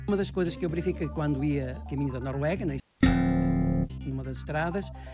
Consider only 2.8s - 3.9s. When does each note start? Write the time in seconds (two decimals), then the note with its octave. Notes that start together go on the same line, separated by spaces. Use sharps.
3.03 D1 G1 F3 C4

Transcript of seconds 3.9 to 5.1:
numa das estradas,